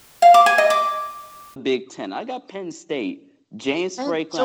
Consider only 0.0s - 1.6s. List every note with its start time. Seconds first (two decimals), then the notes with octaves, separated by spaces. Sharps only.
0.22 F5
0.34 D6
0.46 G#5
0.58 D#5
0.70 D6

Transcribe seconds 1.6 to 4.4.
Big Ten. I got Penn State. James Franklin.